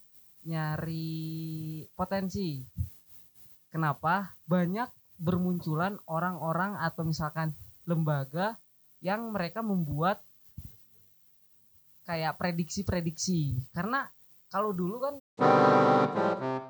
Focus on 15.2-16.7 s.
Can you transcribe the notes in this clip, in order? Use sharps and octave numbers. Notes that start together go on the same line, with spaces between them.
B2 D3 D#3 G3 B3 C4
A2 F3 G3 G#3
C3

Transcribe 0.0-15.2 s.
nyari potensi. Kenapa? Banyak bermunculan orang-orang atau misalkan lembaga yang mereka membuat kayak prediksi-prediksi. Karena kalau dulu kan